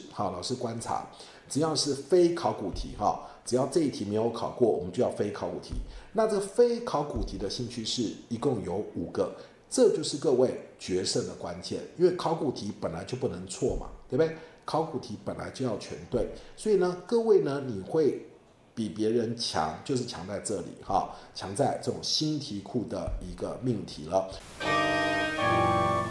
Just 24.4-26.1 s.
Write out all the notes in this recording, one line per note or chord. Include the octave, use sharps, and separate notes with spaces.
G2 D3 D#4 A#4 D5 G6
F#2 A#2 E3 G4 D5 G5 G#5 C#6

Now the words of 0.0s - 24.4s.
好，老师观察，只要是非考古题哈。只要这一题没有考过，我们就要非考古题。那这非考古题的新趋势一共有五个，这就是各位决胜的关键，因为考古题本来就不能错嘛，对不对？考古题本来就要全对，所以呢，各位呢，你会比别人强，就是强在这里哈，强在这种新题库的一个命题了。